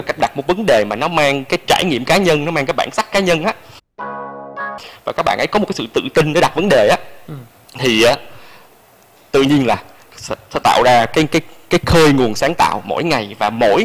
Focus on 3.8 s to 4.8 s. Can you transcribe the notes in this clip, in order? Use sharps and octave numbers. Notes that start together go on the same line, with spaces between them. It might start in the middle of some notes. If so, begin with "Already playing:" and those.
C#2 C#3 G#3 B4
C#3 G#3 C#5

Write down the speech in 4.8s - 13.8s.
và các bạn ấy có một cái sự tự tin để đặt vấn đề á ừ. thì á tự nhiên là sẽ, sẽ tạo ra cái cái cái khơi nguồn sáng tạo mỗi ngày và mỗi